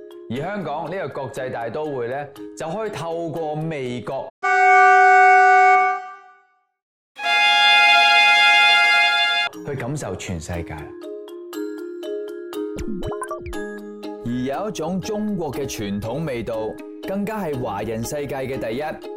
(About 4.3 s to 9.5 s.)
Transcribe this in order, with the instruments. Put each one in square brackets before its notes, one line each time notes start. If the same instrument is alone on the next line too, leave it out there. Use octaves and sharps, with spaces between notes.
[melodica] G4 F#5
[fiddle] F5 G#5